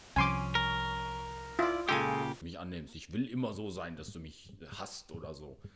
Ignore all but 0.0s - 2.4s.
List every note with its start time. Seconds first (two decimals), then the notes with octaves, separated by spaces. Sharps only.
0.16 C2 C3 F3 C#4 G#5 C6 D6
0.55 A#4
1.59 E4 F4 D5
1.89 A#2 C#3 G#3 G4 A4 G#5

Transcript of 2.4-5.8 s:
mich annimmst, ich will immer so sein, dass du mich hasst oder so.